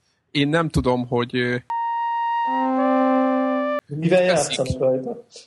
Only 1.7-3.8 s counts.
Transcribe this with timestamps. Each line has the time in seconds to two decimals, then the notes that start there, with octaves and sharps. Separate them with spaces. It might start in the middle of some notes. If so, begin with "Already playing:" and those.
Already playing: A#5
2.50 C4
2.79 D5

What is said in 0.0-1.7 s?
én nem tudom, hogy...